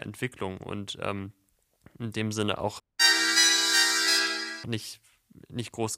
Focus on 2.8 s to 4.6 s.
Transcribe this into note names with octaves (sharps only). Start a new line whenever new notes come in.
A#3 E4 G4 G5 A#5
G#5 B5
G5 A#5
E5 G#5